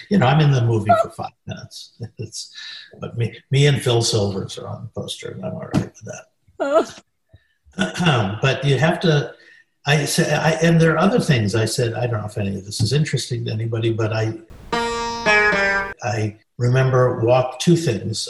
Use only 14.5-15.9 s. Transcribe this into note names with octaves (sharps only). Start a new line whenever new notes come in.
A#3
G#3
G3